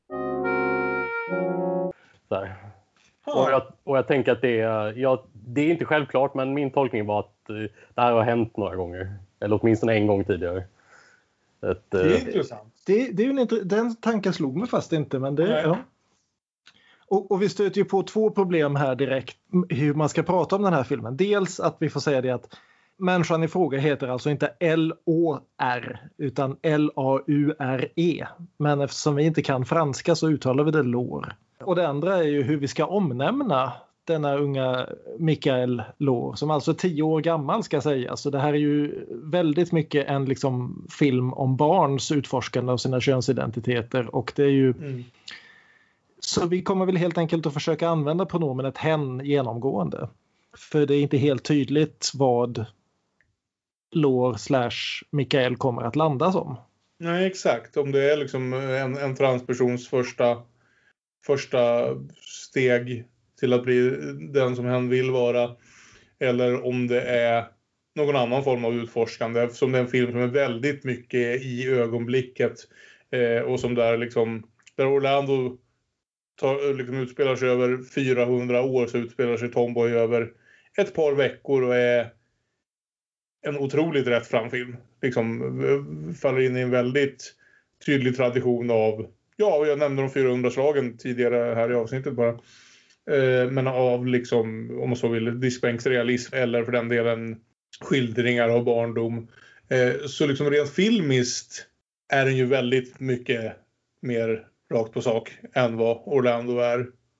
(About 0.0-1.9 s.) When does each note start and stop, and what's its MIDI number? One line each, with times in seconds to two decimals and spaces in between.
0.11 1.02 37
0.11 1.02 60
0.11 1.02 66
0.11 0.35 75
0.45 1.70 70
1.29 1.89 53
1.29 1.89 54
1.29 1.89 61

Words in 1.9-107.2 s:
Så här. Och, jag, och jag tänker att det är, ja, det är inte självklart men min tolkning var att eh, det här har hänt några gånger. Eller åtminstone en gång tidigare. Att, Det eh, är intressant. Det, det är ju en, den tanken slog mig fast inte. Men det, ja och, och vi stöter ju på två problem här direkt. Hur man ska prata om den här filmen. Dels att vi får säga det att människan i fråga heter alltså inte L-O-R utan L-A-U-R-E. Men eftersom vi inte kan franska så uttalar vi det lår. Och det andra är ju hur vi ska omnämna denna unga Mikael Lår som alltså är tio år gammal ska sägas. Så det här är ju väldigt mycket en liksom film om barns utforskande av sina könsidentiteter och det är ju Mm så vi kommer väl helt enkelt att försöka använda pronomenet hen genomgående. För det är inte helt tydligt vad Lår slash Mikael kommer att landa som. Nej, exakt. Om det är liksom en, en transpersons första, första steg till att bli den som hen vill vara. Eller om det är någon annan form av utforskande. Eftersom det är en film som är väldigt mycket i ögonblicket. Eh, och som där liksom, där Orlando tar, liksom utspelar sig över 400 år så utspelar sig Tomboy över ett par veckor och är en otroligt rättfram film. Liksom eh, faller in i en väldigt tydlig tradition av, ja, jag nämnde de 400 slagen tidigare här i avsnittet bara. Eh, men av liksom, om man så vill, diskbänksrealism eller för den delen skildringar av barndom. Eh, så liksom rent filmiskt är den ju väldigt mycket mer rakt på sak än vad Orlando är.